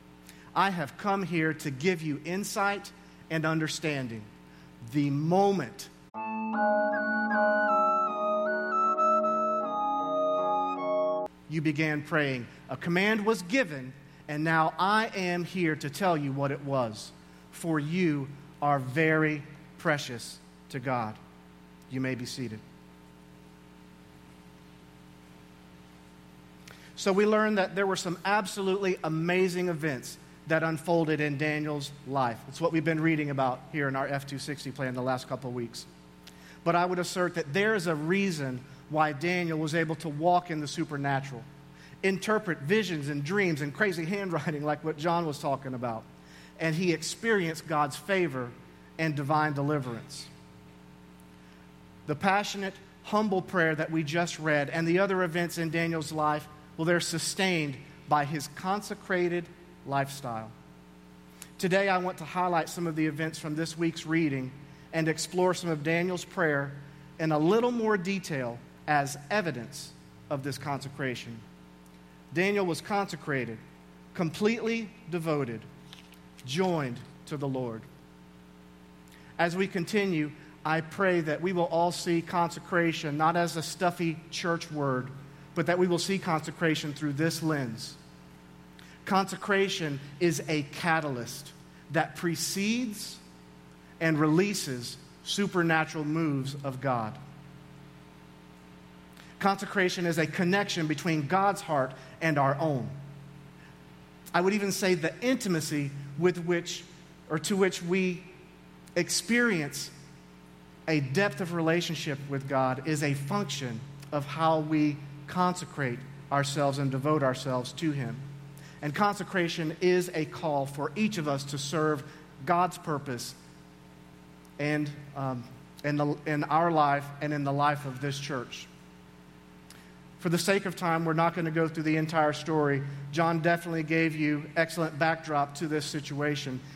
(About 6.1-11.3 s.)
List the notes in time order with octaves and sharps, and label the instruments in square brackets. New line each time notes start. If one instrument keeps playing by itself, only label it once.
[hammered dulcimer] A2 [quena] A5
[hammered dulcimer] G#3 C#4 [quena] F#6
[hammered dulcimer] A2 [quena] G#6
[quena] F#6
[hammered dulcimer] G#3 C#4 [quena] F#6 G#6
[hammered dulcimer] F#3 [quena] E6
[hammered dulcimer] A3 D#4 [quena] D#6
[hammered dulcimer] F#3 [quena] F#6
[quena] E6
[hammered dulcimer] A3 D#4
[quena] E6
[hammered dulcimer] D#3 [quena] E6
[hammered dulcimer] F#3 C#4 G#4 [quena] D#6 E6
[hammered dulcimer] D#3
F#3 C#4 G#4
[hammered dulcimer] D#3 [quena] C#6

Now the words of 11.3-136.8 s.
you began praying, a command was given, and now I am here to tell you what it was. For you are very precious to God. You may be seated. So, we learned that there were some absolutely amazing events that unfolded in Daniel's life. It's what we've been reading about here in our F260 plan the last couple of weeks. But I would assert that there is a reason why Daniel was able to walk in the supernatural, interpret visions and dreams and crazy handwriting, like what John was talking about. And he experienced God's favor and divine deliverance. The passionate, humble prayer that we just read and the other events in Daniel's life, well, they're sustained by his consecrated lifestyle. Today, I want to highlight some of the events from this week's reading and explore some of Daniel's prayer in a little more detail as evidence of this consecration. Daniel was consecrated, completely devoted, joined to the Lord. As we continue, I pray that we will all see consecration not as a stuffy church word, but that we will see consecration through this lens. Consecration is a catalyst that precedes and releases supernatural moves of God. Consecration is a connection between God's heart and our own. I would even say the intimacy with which or to which we experience a depth of relationship with God is a function of how we consecrate ourselves and devote ourselves to Him. And consecration is a call for each of us to serve God's purpose and um, in, the, in our life and in the life of this church. For the sake of time, we're not going to go through the entire story. John definitely gave you excellent backdrop to this situation.